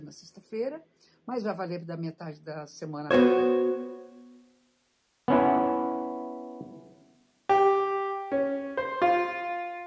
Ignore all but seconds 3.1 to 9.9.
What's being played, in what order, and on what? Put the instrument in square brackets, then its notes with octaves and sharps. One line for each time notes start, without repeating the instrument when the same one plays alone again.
[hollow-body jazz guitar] B3 F#4 C5 C#5
[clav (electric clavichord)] B3 C#4 E4
[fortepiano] G4
C#4
C5
F4